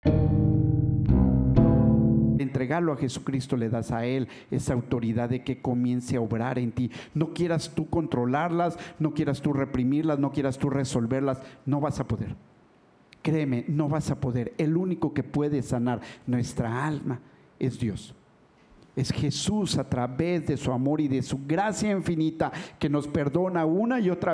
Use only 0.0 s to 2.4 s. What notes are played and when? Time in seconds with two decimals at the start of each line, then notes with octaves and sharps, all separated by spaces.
0.05 E1 G#2 D#3 D4
1.09 C2 B2
1.56 D2 A2 C3 E3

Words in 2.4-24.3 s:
entregarlo a Jesucristo le das a Él esa autoridad de que comience a obrar en ti. No quieras tú controlarlas, no quieras tú reprimirlas, no quieras tú resolverlas, no vas a poder. Créeme, no vas a poder. El único que puede sanar nuestra alma es Dios. Es Jesús a través de su amor y de su gracia infinita que nos perdona una y otra